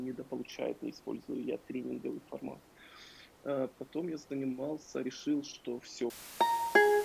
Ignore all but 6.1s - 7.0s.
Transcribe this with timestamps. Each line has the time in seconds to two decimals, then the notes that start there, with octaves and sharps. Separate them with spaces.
6.41 A#5
6.75 G#4